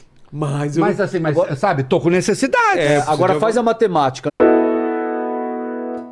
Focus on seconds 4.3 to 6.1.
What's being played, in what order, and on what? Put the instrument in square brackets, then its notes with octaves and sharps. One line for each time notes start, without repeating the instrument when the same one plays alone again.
[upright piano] B3 E4 F#4 A4 D#5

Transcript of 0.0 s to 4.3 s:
Mas eu... Mas assim, mas Agora- sabe, tô com necessidade. É, Agora você faz a matemática.